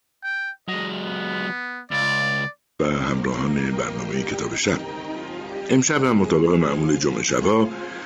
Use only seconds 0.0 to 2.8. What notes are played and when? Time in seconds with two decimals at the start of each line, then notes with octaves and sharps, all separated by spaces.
0.24 G5
0.68 F#3 G#3 D#5
1.03 B3
1.91 C#2 D5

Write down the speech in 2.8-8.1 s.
و همراهان برنامه کتاب شب. امشب هم مطابق معمول جمعه شبها